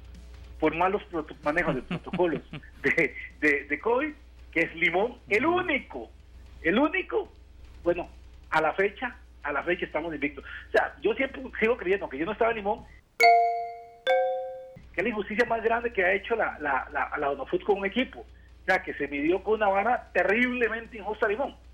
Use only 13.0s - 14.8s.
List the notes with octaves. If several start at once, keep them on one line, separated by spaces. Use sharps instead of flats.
A#4 F5 C#7
C5 F#5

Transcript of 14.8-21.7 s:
que es la injusticia más grande que ha hecho la, la, la, la con un equipo. O sea, que se midió con una vara terriblemente injusta a Limón.